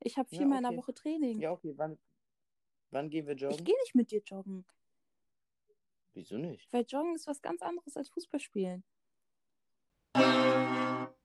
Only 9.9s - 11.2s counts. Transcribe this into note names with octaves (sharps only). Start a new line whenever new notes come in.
B2 C4 D#4